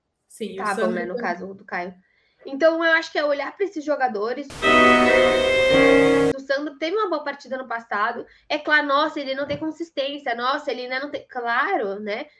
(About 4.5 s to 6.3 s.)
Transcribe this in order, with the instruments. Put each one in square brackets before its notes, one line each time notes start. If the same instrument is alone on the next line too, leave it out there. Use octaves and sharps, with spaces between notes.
[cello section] B3 D#4 F#4 [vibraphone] G4 C#5 F#5 [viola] D#5 E5
[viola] C5
[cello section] D#3 C#4 [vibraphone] A#4 D5 F#5